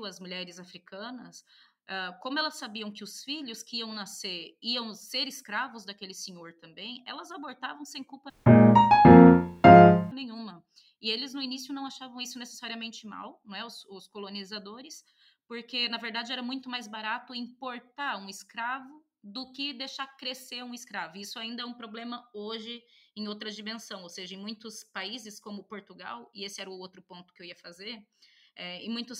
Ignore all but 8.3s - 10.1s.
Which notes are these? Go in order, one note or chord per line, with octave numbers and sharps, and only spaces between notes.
A#2 G#3 D#4
A#5
G#5
F2 F3 A#3 F4
G#2 F3 G#3 F5